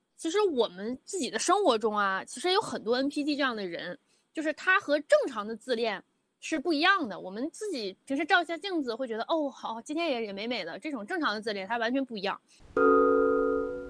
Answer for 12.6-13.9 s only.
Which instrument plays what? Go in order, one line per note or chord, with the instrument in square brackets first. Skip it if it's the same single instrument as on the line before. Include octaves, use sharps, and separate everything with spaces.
[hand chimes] C#4 F#4 A4 B4 D#6 F6